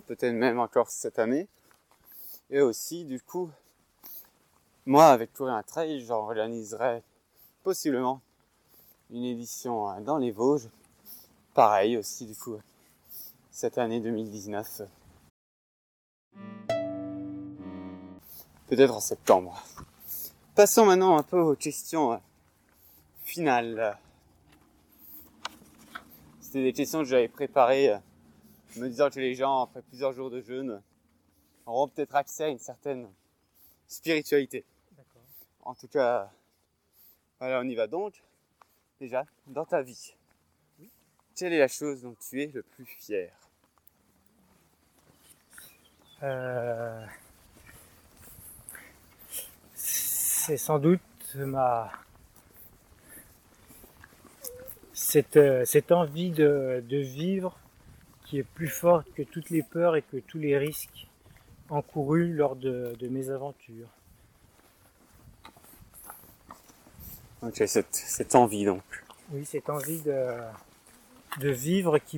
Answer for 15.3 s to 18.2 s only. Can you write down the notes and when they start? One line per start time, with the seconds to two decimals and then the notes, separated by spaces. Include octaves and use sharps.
16.34 A2 G3
16.70 G2 B2 D4 E5
17.56 F#2 G3 D#4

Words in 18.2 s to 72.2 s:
peut-être en septembre. Passons maintenant un peu aux questions euh, finales. C'était des questions que j'avais préparées, euh, me disant que les gens, après plusieurs jours de jeûne, auront peut-être accès à une certaine spiritualité. En tout cas, voilà, on y va donc. Déjà, dans ta vie, quelle est la chose dont tu es le plus fier? Euh, C'est sans doute ma cette, euh, cette envie de, de, vivre qui est plus forte que toutes les peurs et que tous les risques encourus lors de, de mes aventures. Ok, cette, cette envie donc. Oui, cette envie de, de vivre qui